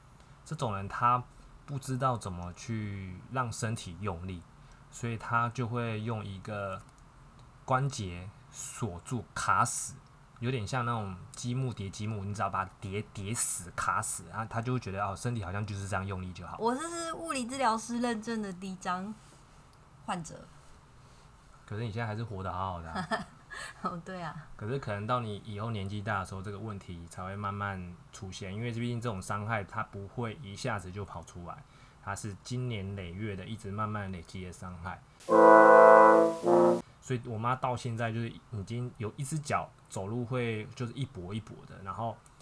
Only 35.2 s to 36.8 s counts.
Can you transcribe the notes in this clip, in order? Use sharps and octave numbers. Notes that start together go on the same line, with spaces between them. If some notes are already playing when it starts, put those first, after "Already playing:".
A2 E3 B4 C5
F2 A#2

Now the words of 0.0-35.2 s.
这种人他不知道怎么去让身体用力，所以他就会用一个关节锁住卡死，有点像那种积木叠积木，你只要把它叠叠死卡死，然后他就会觉得哦，身体好像就是这样用力就好。我这是物理治疗师认证的低张患者，可是你现在还是活得好好的。哦，对啊。可是可能到你以后年纪大的时候，这个问题才会慢慢出现，因为毕竟这种伤害它不会一下子就跑出来，它是经年累月的，一直慢慢累积的伤害。